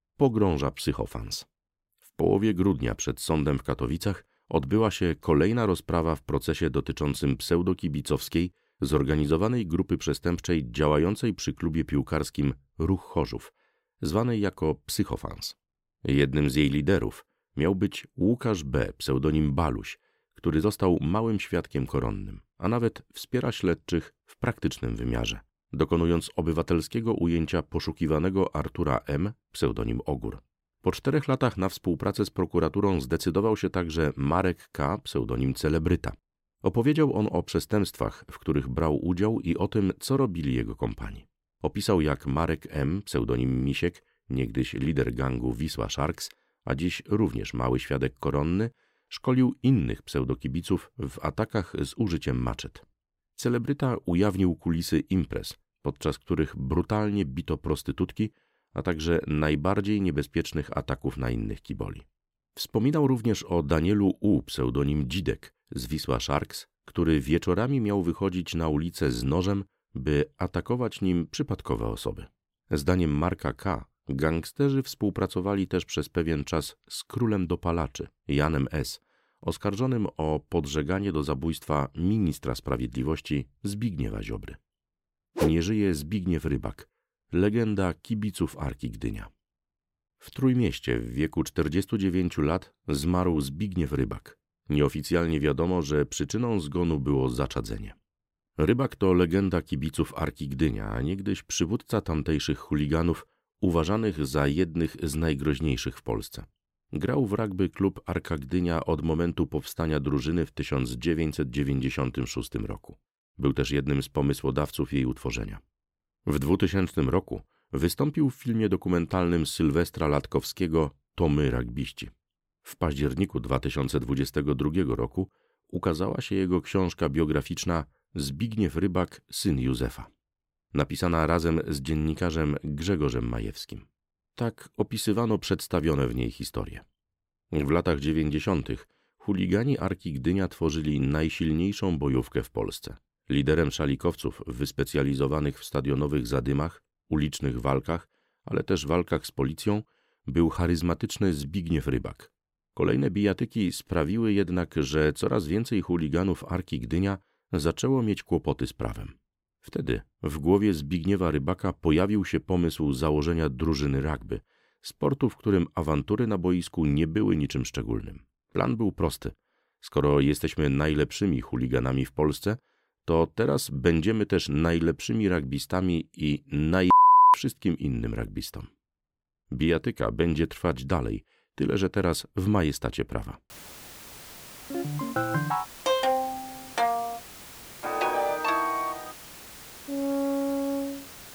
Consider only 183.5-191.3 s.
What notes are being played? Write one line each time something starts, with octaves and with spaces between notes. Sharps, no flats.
C#4 F4
D3
A#3 C#4 C6
A#2 E4 C5 G5 E6 F#6
D3 E3 D4 C6 G6
F#5 G#5 A#5 B5 C#6 E6
C5
C4
A#3
A#2 D#3 B3
B3 D#4 F#4 B4 G5 G#5
D5 G5
E4 A5 C#6
C#4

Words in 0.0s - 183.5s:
pogrąża psychofans. W połowie grudnia przed sądem w Katowicach odbyła się kolejna rozprawa w procesie dotyczącym pseudokibicowskiej zorganizowanej grupy przestępczej działającej przy klubie piłkarskim Ruch Chorzów, zwanej jako Psychofans. Jednym z jej liderów miał być Łukasz B., pseudonim Baluś, który został małym świadkiem koronnym, a nawet wspiera śledczych w praktycznym wymiarze, dokonując obywatelskiego ujęcia poszukiwanego Artura M., pseudonim Ogór. Po czterech latach na współpracę z prokuraturą zdecydował się także Marek K., pseudonim Celebryta. Opowiedział on o przestępstwach, w których brał udział i o tym, co robili jego kompani. Opisał, jak Marek M., pseudonim Misiek, niegdyś lider gangu Wisła Sharks, a dziś również mały świadek koronny, szkolił innych pseudokibiców w atakach z użyciem maczet. Celebryta ujawnił kulisy imprez, podczas których brutalnie bito prostytutki, a także najbardziej niebezpiecznych ataków na innych kiboli. Wspominał również o Danielu U, pseudonim Dzidek, z Wisła Sharks, który wieczorami miał wychodzić na ulicę z nożem, by atakować nim przypadkowe osoby. Zdaniem Marka K., gangsterzy współpracowali też przez pewien czas z królem dopalaczy, Janem S., oskarżonym o podżeganie do zabójstwa ministra sprawiedliwości Zbigniewa Ziobry. Nie żyje Zbigniew Rybak, legenda kibiców Arki Gdynia. W Trójmieście w wieku 49 lat zmarł Zbigniew Rybak. Nieoficjalnie wiadomo, że przyczyną zgonu było zaczadzenie. Rybak to legenda kibiców Arki Gdynia, a niegdyś przywódca tamtejszych chuliganów uważanych za jednych z najgroźniejszych w Polsce. Grał w rugby klub Arka Gdynia od momentu powstania drużyny w 1996 roku. Był też jednym z pomysłodawców jej utworzenia. W 2000 roku wystąpił w filmie dokumentalnym Sylwestra Latkowskiego To my rugbyści. W październiku 2022 roku ukazała się jego książka biograficzna Zbigniew Rybak, syn Józefa, napisana razem z dziennikarzem Grzegorzem Majewskim. Tak opisywano przedstawione w niej historie. W latach dziewięćdziesiątych chuligani Arki Gdynia tworzyli najsilniejszą bojówkę w Polsce. Liderem szalikowców wyspecjalizowanych w stadionowych zadymach, ulicznych walkach, ale też walkach z policją był charyzmatyczny Zbigniew Rybak. Kolejne bijatyki sprawiły jednak, że coraz więcej chuliganów Arki Gdynia zaczęło mieć kłopoty z prawem. Wtedy w głowie Zbigniewa Rybaka pojawił się pomysł założenia drużyny rugby, sportu, w którym awantury na boisku nie były niczym szczególnym. Plan był prosty. Skoro jesteśmy najlepszymi chuliganami w Polsce, to teraz będziemy też najlepszymi rugbystami i naj wszystkim innym rugbystom. Bijatyka będzie trwać dalej, tyle że teraz w majestacie prawa.